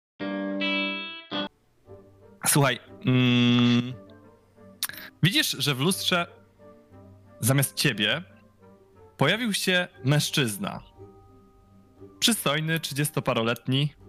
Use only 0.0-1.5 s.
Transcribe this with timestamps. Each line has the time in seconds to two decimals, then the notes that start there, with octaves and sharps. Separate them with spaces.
0.21 G2 A#3
0.61 E4
1.32 G2 F3 B3 D4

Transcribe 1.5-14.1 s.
Słuchaj, mm, widzisz, że w lustrze zamiast ciebie pojawił się mężczyzna. Przystojny, trzydziestoparoletni,